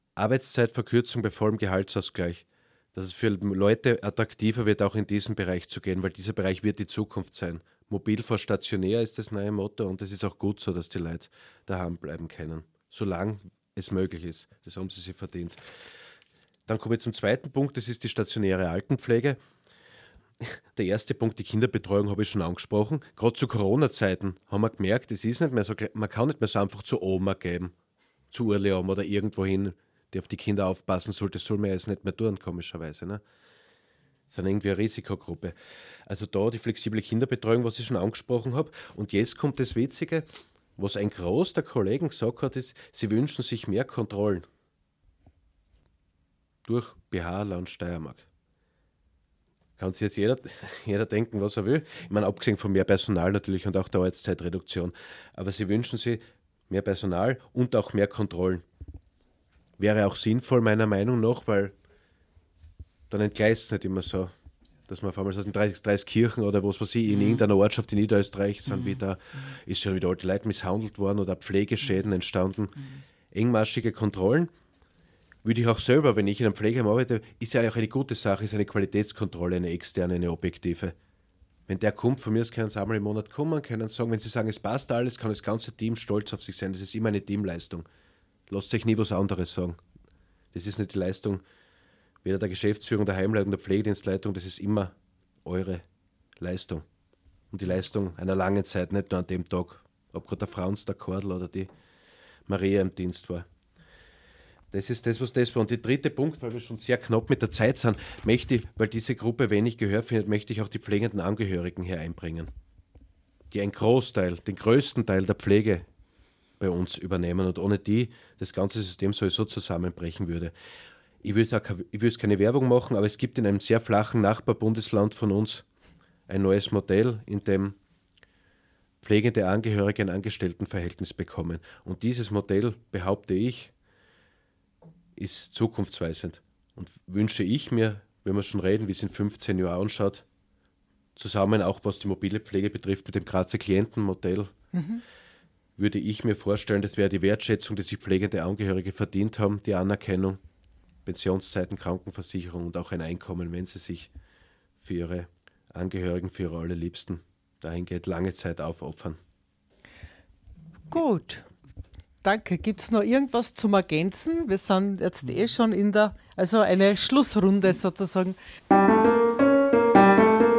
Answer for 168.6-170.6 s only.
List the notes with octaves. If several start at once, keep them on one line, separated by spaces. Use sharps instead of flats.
G3
A3
A#3
C#4
A#3
G3
A3
A#3